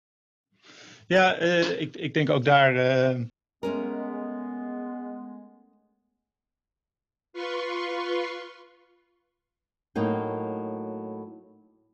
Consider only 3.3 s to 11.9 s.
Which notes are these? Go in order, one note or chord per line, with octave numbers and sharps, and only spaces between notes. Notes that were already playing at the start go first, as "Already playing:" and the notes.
G#3 A3 B3 C#4 A#4
F4 B4 C6 C#6
A2 F#3 A#3 D#4 G5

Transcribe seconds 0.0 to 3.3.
Ja, ik, ik denk ook daar